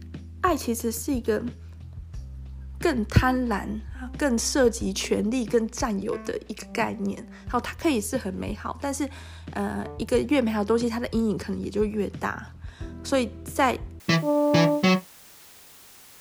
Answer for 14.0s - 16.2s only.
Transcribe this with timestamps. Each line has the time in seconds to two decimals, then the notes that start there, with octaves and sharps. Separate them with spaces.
14.09 E3
14.23 D4
14.54 E3
14.84 F#3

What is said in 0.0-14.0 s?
爱其实是一个更贪婪、更涉及权力、跟占有的一个概念。好，它可以是很美好，但是呃，一个越美好的东西，它的阴影可能也就越大。所以在